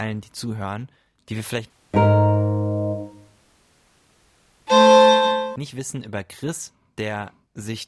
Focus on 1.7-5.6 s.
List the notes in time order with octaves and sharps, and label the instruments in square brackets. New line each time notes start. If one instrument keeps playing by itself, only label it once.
[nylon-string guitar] G#2 A#4
[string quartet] A3 C5 A5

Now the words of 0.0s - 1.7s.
allen, die zuhören, die wir vielleicht